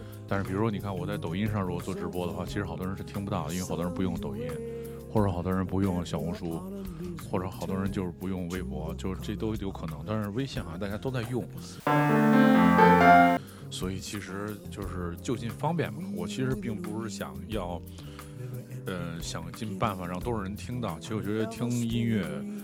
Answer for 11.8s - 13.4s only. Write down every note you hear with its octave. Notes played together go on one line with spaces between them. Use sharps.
D3
A3
C4
F2
F2 A4
C4 F5